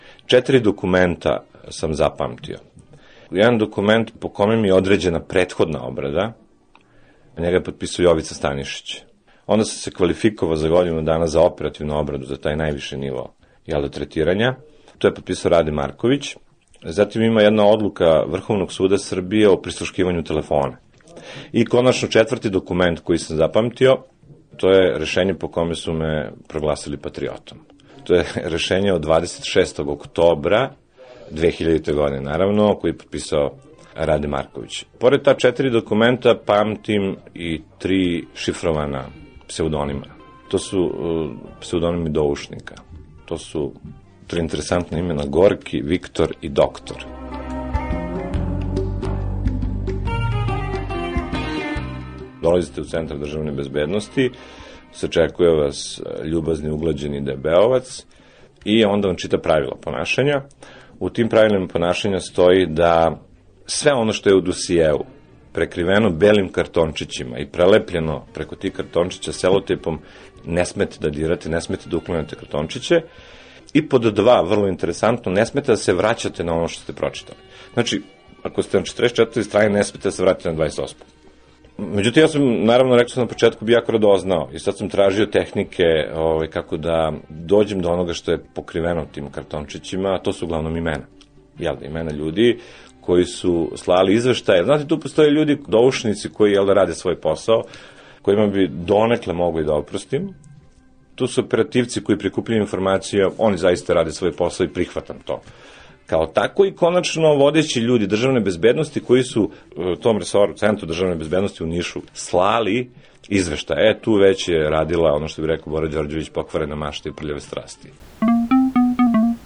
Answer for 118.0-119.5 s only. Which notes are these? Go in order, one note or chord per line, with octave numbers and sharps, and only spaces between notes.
A3
A#3
C4
B3
B3
A#3
A3
A#3